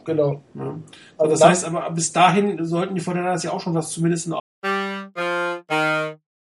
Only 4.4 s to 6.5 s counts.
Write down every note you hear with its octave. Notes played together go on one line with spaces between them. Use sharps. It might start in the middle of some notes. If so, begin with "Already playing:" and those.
G3
F3
D#3